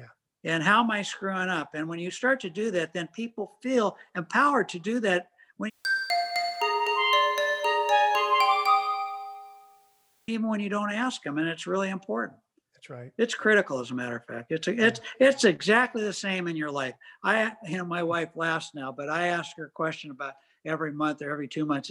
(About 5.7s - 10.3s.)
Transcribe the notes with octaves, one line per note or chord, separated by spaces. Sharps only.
G6
F5
F5
G#4 A#5
A#5
G#4
C6
D5
D5
G#4 A#5
D5 G#5
G#4 C6
C6
G5
D6
G5 D#6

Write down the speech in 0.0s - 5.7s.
And how am I screwing up? And when you start to do that, then people feel empowered to do that when